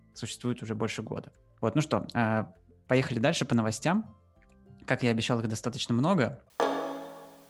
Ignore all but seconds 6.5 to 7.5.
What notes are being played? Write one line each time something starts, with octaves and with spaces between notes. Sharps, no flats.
E3 G#3 C#4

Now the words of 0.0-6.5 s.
существует уже больше года. Вот, ну что, э, поехали дальше по новостям. Как я обещал, их достаточно много.